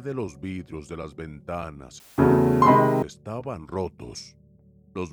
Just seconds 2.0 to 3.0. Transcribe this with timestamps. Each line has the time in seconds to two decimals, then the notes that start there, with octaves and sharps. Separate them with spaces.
2.18 E2 C#3 F#3 A3
2.62 C6
2.66 C3 D#3 G#3 B5